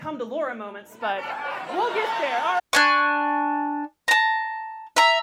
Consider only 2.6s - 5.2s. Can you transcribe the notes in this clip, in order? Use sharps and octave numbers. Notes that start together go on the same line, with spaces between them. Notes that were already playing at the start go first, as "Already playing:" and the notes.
D4 G#5 C#6
A5 A#5
E5 A#5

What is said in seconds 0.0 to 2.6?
come to Laura moments, but we'll get there. All